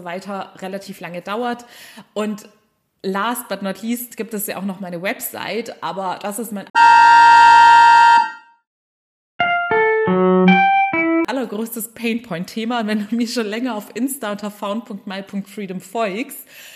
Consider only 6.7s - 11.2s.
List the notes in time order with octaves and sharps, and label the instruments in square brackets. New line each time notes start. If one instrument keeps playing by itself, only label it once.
[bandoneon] A5 A#5 F6 G6
[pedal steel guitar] F5
A4
F#3
G5
E4